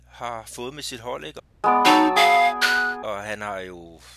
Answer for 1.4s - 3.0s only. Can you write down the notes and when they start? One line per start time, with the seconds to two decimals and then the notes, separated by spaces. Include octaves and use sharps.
1.64 G#3 B3 D5
1.85 F#3 D#4 A5 E6
2.16 G#4 F5
2.62 F#6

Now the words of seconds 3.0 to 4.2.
og han har jo